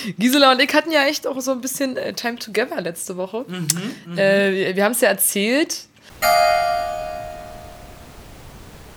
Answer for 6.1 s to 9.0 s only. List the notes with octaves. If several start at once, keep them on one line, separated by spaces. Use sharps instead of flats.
D#5 F5 F#5 G#5 D6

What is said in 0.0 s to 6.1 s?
Gisela und ich hatten ja echt auch so ein bisschen äh, Time Together letzte Woche. Mhm, äh, wir, wir haben es ja erzählt.